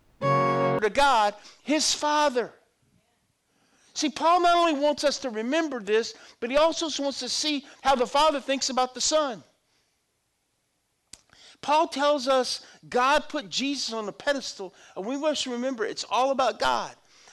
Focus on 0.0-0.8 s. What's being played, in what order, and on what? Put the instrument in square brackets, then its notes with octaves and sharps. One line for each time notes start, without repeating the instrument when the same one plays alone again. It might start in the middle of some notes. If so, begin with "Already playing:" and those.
[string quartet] C#3 F#3 A#3 C#5